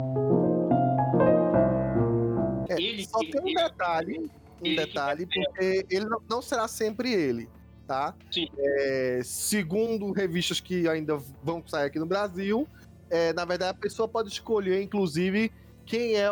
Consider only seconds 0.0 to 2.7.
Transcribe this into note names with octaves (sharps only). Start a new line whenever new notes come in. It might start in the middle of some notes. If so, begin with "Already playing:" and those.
Already playing: C3
G#4
F3 A#3 D#4
C5
C3 F5
G#5
F3 A#3 D#4
C5
D#5
C2 C5
A#2 A#3
C2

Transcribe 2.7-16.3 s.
é, ele só ele, tem um detalhe, um detalhe, porque ele não, não será sempre ele tá? Sim. É, segundo revistas que ainda vão sair aqui no Brasil, é, na verdade a pessoa pode escolher, inclusive, quem é